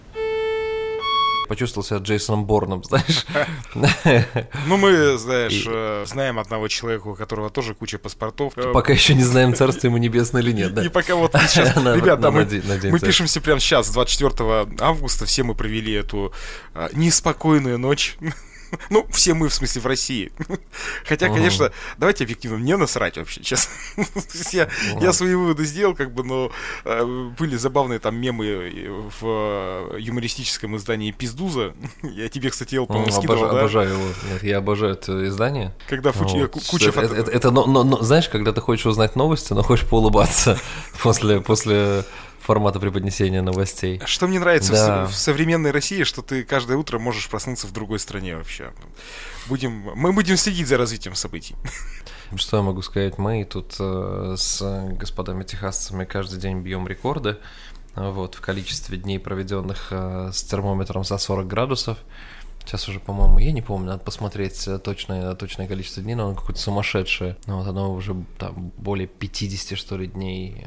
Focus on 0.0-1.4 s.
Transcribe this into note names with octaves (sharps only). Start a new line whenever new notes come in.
A4
C#6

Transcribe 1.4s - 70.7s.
почувствовал себя Джейсоном Борном, знаешь. Ну, мы, знаешь, э, знаем одного человека, у которого тоже куча паспортов. Пока еще не знаем, царство ему небесное или нет, да? И пока вот сейчас, ребята, мы, мы пишемся прямо сейчас, 24 августа, все мы провели эту э, неспокойную ночь Ну, все мы, в смысле, в России. Хотя, конечно, давайте объективно, мне насрать вообще, честно. я, я свои выводы сделал, как бы, но э, были забавные там мемы э, в э, юмористическом издании Пиздуза. я тебе, кстати, его, по-моему, скидывал, обожаю, да? Обожаю его. Нет, я обожаю это издание. Когда фучи, вот. куча это, это, это, но, но, но, знаешь, когда ты хочешь узнать новости, но хочешь поулыбаться после, после формата преподнесения новостей. Что мне нравится да. в, в современной России, что ты каждое утро можешь проснуться в другой стране вообще. Будем, мы будем следить за развитием событий. Что я могу сказать? Мы тут э, с господами техасцами каждый день бьем рекорды вот, в количестве дней, проведенных э, с термометром за 40 градусов. Сейчас уже, по-моему, я не помню, надо посмотреть э, точное, точное количество дней, но оно какое-то сумасшедшее. Ну, вот оно уже там более 50, что ли, дней,